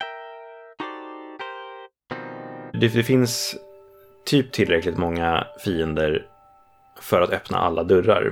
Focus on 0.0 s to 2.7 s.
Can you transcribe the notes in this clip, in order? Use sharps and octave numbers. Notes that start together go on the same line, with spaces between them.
A#4 E5 G5
D#4 F#4 G4 A4 C5 D5
G4 A#4 C5
B2 D#3 F3 G3 C4 D#4